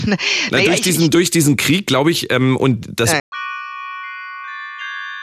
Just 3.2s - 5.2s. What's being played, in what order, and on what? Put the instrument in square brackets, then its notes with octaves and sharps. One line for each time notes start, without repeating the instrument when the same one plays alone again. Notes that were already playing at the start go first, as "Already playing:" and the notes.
[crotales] C#6 D6 F#6 A#6 D7 F#7
C7
G6 A6
G6 G#6 C7 F7 G7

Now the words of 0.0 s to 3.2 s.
Na, naja, durch, diesen, durch diesen Krieg, glaube ich, ähm, und das äh.